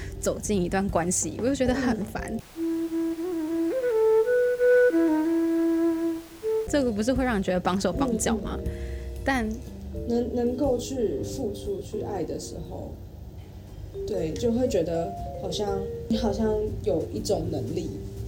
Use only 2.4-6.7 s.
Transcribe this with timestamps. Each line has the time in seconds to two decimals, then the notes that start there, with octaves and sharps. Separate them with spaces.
2.56 E4
2.90 E4
3.16 E4
3.24 F#4
3.32 E4
3.40 D#4
3.48 E4
3.72 C5
3.82 B4
3.90 A4
4.25 B4
4.58 B4
4.92 E4
5.08 D#4
5.25 E4
6.43 A4